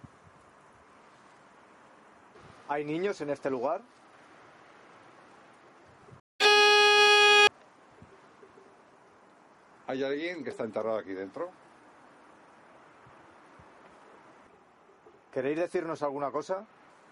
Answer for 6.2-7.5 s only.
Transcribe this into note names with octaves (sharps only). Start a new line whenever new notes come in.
G#4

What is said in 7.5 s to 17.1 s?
¿Hay alguien que está enterrado aquí dentro? ¿Queréis decirnos alguna cosa?